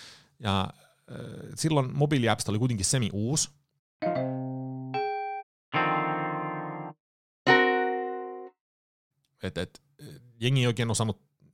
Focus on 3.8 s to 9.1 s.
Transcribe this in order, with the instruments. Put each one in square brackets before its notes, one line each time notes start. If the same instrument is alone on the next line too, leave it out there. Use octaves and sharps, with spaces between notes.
[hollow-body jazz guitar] F3 D#4 [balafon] D#5 F5
[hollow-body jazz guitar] C3 [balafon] C5 D#5 E5
[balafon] G#4 [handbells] G5
[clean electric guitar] D3 D#3 F3 C4
[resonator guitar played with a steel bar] C4 F#4 A#4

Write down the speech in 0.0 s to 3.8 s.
Ja äh, silloin mobiiliappista oli kuitenkin semi-uusi,